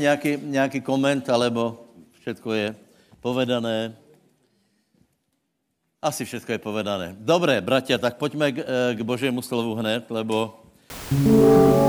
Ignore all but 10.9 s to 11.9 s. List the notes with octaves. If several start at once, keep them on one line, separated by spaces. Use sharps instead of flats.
C#3
A3
G4
F#3
C#4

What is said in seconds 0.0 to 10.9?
Nejaký, nejaký koment, alebo všetko je povedané? Asi všetko je povedané. Dobre, bratia, tak poďme k, e, k Božiemu slovu hned, lebo